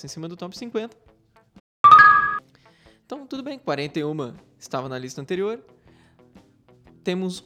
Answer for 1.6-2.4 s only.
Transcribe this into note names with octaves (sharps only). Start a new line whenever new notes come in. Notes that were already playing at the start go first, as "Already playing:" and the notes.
D6
D#6
G#6